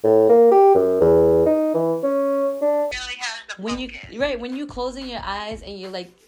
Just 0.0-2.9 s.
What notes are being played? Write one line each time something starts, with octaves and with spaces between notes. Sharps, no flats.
A2
A#3
G4
F#2
E2
D#4
E3
C#4
D4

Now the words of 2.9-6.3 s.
really When you focus. right when you closing your eyes and you're like